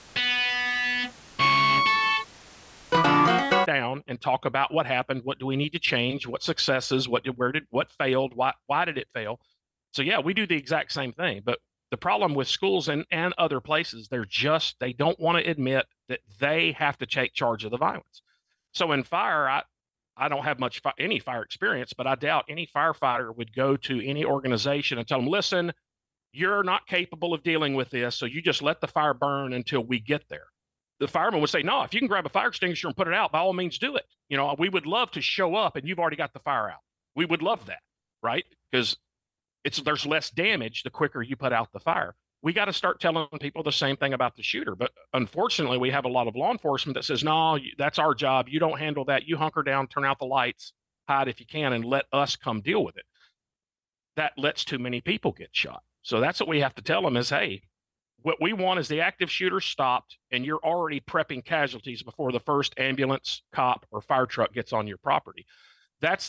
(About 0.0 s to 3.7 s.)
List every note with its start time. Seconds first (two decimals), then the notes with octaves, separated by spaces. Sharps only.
0.17 B3
1.40 C#2 C#3 C#6
1.87 A4
2.92 E3 G3 B4
3.04 F2 B2 D3 G#3 D4 F4
3.25 F3 A#3 F#4
3.38 C#4
3.51 G3 F#4 B4 C#5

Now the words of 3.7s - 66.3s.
down and talk about what happened what do we need to change what successes what did where did what failed why why did it fail? So yeah we do the exact same thing but the problem with schools and, and other places they're just they don't want to admit that they have to take charge of the violence. So in fire i i don't have much fi- any fire experience but i doubt any firefighter would go to any organization and tell them listen you're not capable of dealing with this so you just let the fire burn until we get there the fireman would say, No, if you can grab a fire extinguisher and put it out, by all means do it. You know, we would love to show up and you've already got the fire out. We would love that, right? Because it's there's less damage the quicker you put out the fire. We got to start telling people the same thing about the shooter. But unfortunately, we have a lot of law enforcement that says, No, that's our job. You don't handle that. You hunker down, turn out the lights, hide if you can, and let us come deal with it. That lets too many people get shot. So that's what we have to tell them is, hey, what we want is the active shooter stopped and you're already prepping casualties before the first ambulance, cop, or fire truck gets on your property. That's